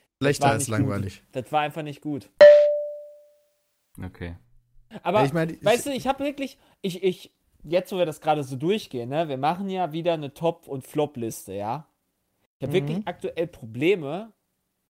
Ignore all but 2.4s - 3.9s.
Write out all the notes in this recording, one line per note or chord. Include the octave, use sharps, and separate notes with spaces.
D5